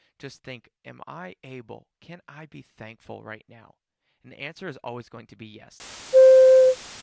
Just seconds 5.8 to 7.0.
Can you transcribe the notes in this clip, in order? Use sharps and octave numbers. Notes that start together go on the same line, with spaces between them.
C5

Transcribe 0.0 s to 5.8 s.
just think, am I able? Can I be thankful right now? And the answer is always going to be yes.